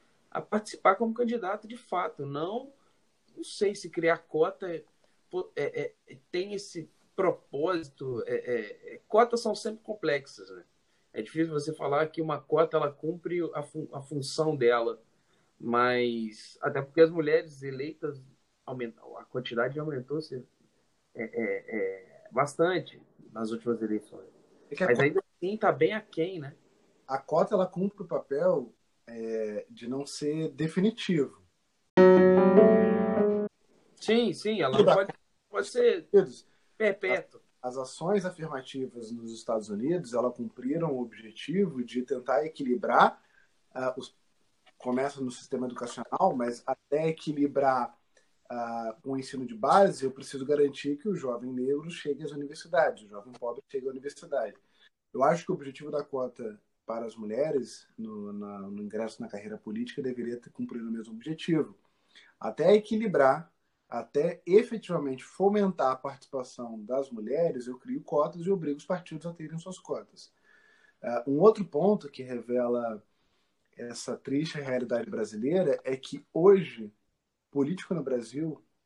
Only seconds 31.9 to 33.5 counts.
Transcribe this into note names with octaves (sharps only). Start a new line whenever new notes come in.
F#3
F#3
G3
A3
G#3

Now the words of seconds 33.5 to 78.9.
Sim, sim, ela pode, pode ser perpétua. As ações afirmativas nos Estados Unidos, ela cumpriram o objetivo de tentar equilibrar uh, os começa no sistema educacional, mas até equilibrar uh, com o ensino de base, eu preciso garantir que o jovem negro chegue às universidades, o jovem pobre chegue à universidade. Eu acho que o objetivo da cota para as mulheres no, na, no ingresso na carreira política deveria ter cumprido o mesmo objetivo. Até equilibrar, até efetivamente fomentar a participação das mulheres, eu crio cotas e obrigo os partidos a terem suas cotas. Uh, um outro ponto que revela essa triste realidade brasileira é que hoje político no Brasil